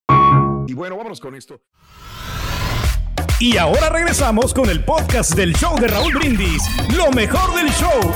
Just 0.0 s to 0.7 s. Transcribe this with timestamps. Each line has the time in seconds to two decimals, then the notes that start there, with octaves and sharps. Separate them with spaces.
0.09 C#2 C#6
0.31 C#2